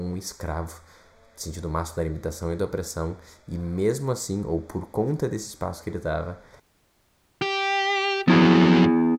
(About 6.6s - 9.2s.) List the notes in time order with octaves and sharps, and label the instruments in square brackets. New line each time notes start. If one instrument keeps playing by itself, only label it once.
[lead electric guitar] G4
[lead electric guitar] F2 F#3 [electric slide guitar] B3 E4 G#4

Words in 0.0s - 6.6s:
um escravo, sentindo o máximo da limitação e da opressão, e mesmo assim, ou por conta desse espaço que ele estava,